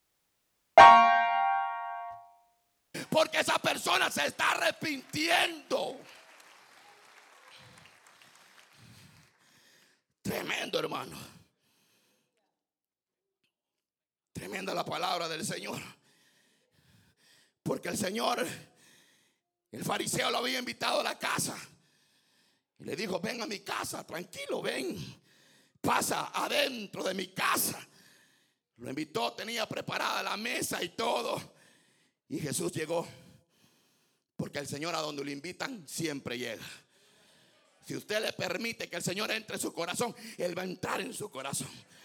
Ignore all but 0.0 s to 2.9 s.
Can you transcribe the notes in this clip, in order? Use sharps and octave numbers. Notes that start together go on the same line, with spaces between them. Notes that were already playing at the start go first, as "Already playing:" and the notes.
F5 G5 A#5 C#6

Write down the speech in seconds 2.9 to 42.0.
porque esa persona se está arrepintiendo. Tremendo, hermano. Tremenda la palabra del Señor. Porque el Señor, el fariseo lo había invitado a la casa. Y le dijo, ven a mi casa, tranquilo, ven. Pasa adentro de mi casa. Lo invitó, tenía preparada la mesa y todo. Y Jesús llegó. Porque el Señor a donde lo invitan siempre llega. Si usted le permite que el Señor entre en su corazón, Él va a entrar en su corazón.